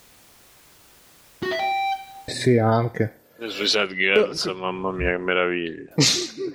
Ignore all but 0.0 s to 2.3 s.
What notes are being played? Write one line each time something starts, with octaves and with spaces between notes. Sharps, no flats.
F#4
E5
G5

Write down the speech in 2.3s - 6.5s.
sì, anche. Le Suicide Girls, mamma mia, che meraviglia.